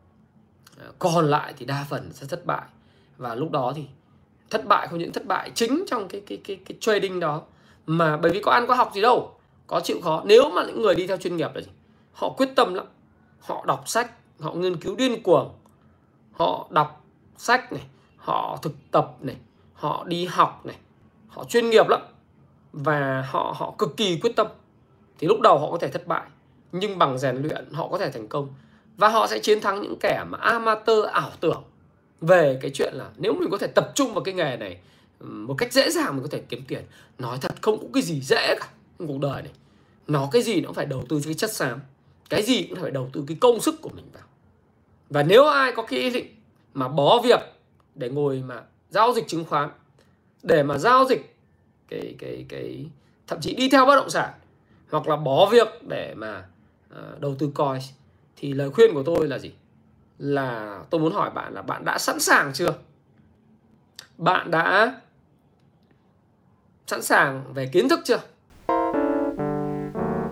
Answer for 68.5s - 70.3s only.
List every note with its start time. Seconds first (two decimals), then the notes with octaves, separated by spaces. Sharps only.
68.69 E4 A#4 C5 F5 A#5 C6
68.93 C#4 D4 E4 A4 C#5
69.37 D3 G3
69.95 D#2 F#3 A3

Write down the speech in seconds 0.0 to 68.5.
À, còn lại thì đa phần sẽ thất bại. Và lúc đó thì thất bại không những thất bại chính trong cái cái cái cái trading đó, mà bởi vì có ăn có học gì đâu, có chịu khó. Nếu mà những người đi theo chuyên nghiệp là gì? Họ quyết tâm lắm. Họ đọc sách, họ nghiên cứu điên cuồng, họ đọc sách này họ thực tập này, họ đi học này, họ chuyên nghiệp lắm và họ họ cực kỳ quyết tâm. Thì lúc đầu họ có thể thất bại, nhưng bằng rèn luyện họ có thể thành công. Và họ sẽ chiến thắng những kẻ mà amateur ảo tưởng về cái chuyện là nếu mình có thể tập trung vào cái nghề này một cách dễ dàng mình có thể kiếm tiền. Nói thật, không có cái gì dễ cả cuộc đời này. Nó cái gì nó cũng phải đầu tư cho cái chất xám, cái gì cũng phải đầu tư cái công sức của mình vào. Và nếu ai có cái ý định mà bó việc để ngồi mà giao dịch chứng khoán để mà giao dịch cái cái cái thậm chí đi theo bất động sản hoặc là bỏ việc để mà uh, đầu tư coin thì lời khuyên của tôi là gì? Là tôi muốn hỏi bạn là bạn đã sẵn sàng chưa? Bạn đã sẵn sàng về kiến thức chưa?